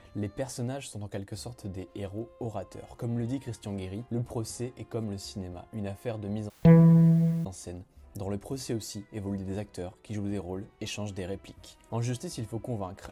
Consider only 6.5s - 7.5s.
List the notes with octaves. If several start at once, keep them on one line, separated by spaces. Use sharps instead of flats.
E3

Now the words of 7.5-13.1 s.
en scène. Dans le procès aussi évoluent des acteurs qui jouent des rôles, échangent des répliques. En justice, il faut convaincre.